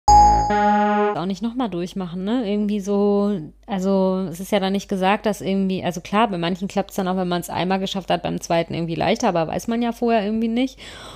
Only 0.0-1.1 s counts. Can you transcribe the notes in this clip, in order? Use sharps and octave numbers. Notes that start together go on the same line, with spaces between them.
A1 G#5
G#3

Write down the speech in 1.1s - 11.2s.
auch nicht nochmal durchmachen, ne? Irgendwie so, also es ist ja dann nicht gesagt, dass irgendwie, also klar, bei manchen klappt es dann auch, wenn man es einmal geschafft hat, beim zweiten irgendwie leichter, aber weiß man ja vorher irgendwie nicht.